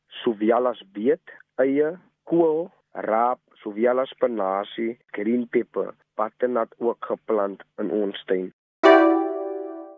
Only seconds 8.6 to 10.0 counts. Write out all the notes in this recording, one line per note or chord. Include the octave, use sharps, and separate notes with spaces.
E4 F#4 G4 D5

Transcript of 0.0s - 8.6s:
sowel as beet, eie, kool, raap, sowel as spinasie, green pepper, butternut ook geplant in ons tuin.